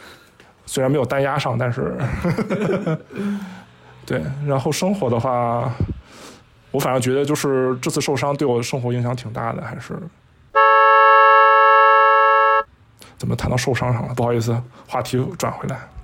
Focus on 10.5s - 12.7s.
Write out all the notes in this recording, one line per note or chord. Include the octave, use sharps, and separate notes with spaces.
A4 C#5